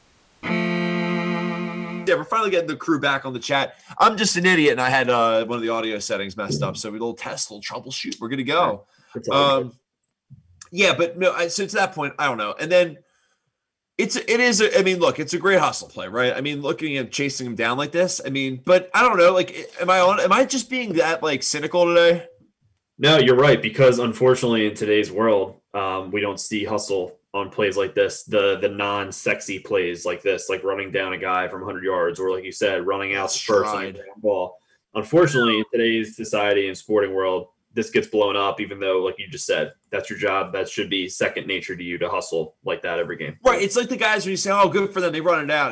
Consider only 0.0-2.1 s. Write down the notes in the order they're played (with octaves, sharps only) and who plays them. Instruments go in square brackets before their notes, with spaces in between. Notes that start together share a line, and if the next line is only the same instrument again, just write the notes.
[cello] F3 A3